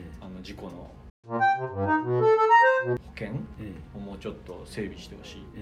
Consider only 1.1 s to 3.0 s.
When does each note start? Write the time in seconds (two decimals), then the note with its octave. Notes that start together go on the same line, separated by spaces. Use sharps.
1.26 A#2
1.41 G5
1.56 C3
1.69 G2
1.85 D#4
2.01 B2
2.20 A4
2.35 A4
2.50 A#5
2.63 C5
2.82 B2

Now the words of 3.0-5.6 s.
保険をもうちょっと整備してほしいっ